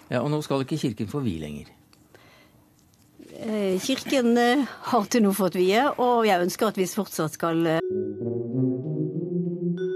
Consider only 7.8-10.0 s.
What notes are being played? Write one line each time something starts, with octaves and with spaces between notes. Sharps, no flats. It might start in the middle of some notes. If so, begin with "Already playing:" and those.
Already playing: F#4
G#2
A#2
C3
D#3
F3
F3
F#4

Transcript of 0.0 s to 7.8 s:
Ja, Og nå skal ikke kirken få vie lenger? Kirken har til nå fått vie, og jeg ønsker at vi fortsatt skal